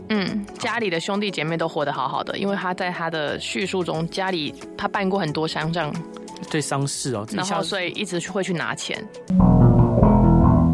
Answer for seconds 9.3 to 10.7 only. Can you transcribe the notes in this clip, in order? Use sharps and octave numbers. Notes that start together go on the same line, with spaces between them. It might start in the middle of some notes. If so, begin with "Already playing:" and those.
Already playing: F#3
E1
A#2
A#1
F#3
E1 G#3
E2
A#1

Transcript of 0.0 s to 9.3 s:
嗯。家里的兄弟姐妹都活得好好的，因为他在他的叙述中，家里他办过很多丧葬，对丧事哦。然后所以一直会去拿钱。